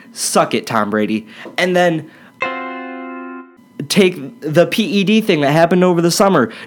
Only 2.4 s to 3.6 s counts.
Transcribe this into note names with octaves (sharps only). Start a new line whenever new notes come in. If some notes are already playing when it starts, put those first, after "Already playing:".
C4 F4 F#4 C5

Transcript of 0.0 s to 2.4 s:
Suck it, Tom Brady." And then